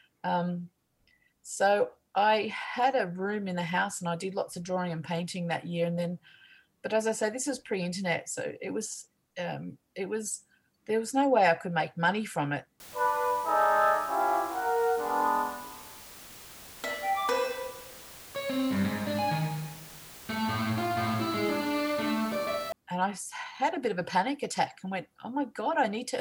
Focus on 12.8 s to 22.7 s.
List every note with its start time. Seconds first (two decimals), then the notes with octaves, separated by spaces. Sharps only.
12.95 D4 B4
13.45 G#3 D#4 A4 D5 E5 G#5
14.08 C#4 E4 F4 G4 F5
14.52 A#4 F#5
14.98 G#3 B3 D4
16.84 D5 E5
17.02 G5
17.16 D6
17.29 B4 C5
18.36 C#5
18.50 C4
18.71 G2
18.84 G#2
19.07 D4
19.19 G#5
19.31 D#3
20.30 A3
20.49 A2
20.78 F4
20.97 A2
21.20 E4
21.34 G#3
21.49 D4
21.99 A3
22.32 D5
22.48 E5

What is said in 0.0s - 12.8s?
Um, so I had a room in the house, and I did lots of drawing and painting that year, and then but as I say, this was pre-internet, so it was um, it was there was no way I could make money from it,